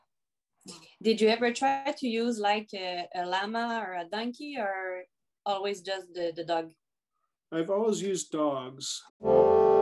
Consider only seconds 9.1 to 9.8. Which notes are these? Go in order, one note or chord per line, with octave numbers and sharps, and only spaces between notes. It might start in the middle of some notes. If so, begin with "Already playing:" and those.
F2 D3 F3 G3 A3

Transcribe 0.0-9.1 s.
Did you ever try to use like a, a llama or a donkey or always just the, the dog? I've always used dogs.